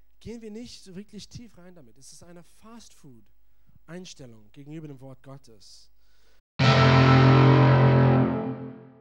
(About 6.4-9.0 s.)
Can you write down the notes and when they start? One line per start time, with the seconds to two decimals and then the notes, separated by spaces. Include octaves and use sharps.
6.60 C3 A3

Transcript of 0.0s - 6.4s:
gehen wir nicht so wirklich tief rein damit. Es ist eine Fast-Food-Einstellung gegenüber dem Wort Gottes.